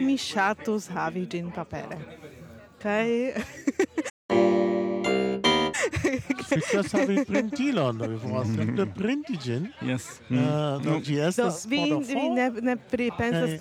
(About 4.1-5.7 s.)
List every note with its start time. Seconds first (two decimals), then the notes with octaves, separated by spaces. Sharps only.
4.30 G2 A#2
5.04 C2 F5
5.44 D#2 B3 A#4 C6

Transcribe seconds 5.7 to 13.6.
Sukces havi printilon, do vi povas mhm. simple printi ĝin. Yes. Uh, Do ĝi estas vi vi ne ne pripensas